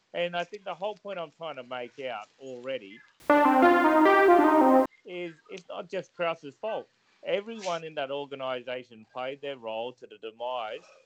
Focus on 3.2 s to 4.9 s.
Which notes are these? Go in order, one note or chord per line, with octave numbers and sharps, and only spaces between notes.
D4
C4
F4
D#4
G4
F4
D4
D#4
C4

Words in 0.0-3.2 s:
and I think the whole point I'm trying to make out already